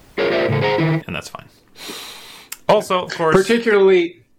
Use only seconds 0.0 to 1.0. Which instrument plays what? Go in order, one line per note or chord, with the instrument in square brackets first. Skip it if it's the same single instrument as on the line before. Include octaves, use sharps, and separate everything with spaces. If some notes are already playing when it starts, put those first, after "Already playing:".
[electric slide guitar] F4 G#4 A#4 C#5
F4 G4 A#4 C5 D5 E5
A2 C#3 A4
G#4 C5 F#5 A#5
D#3 E4